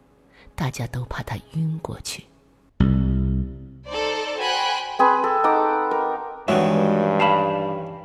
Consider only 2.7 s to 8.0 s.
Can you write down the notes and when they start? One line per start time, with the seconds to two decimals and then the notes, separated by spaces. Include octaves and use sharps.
2.80 C2
3.87 D#4 A4 C5 D5
4.40 F#4 C5 G5 G#5 B5 F#6
4.99 C4 G#4 B4 B5
5.24 A4
5.44 D#4 F#5 D6
5.91 A#4
6.48 G2 D#3 E3 G#3 C#4 F#4 E5
7.20 F5 A5 B5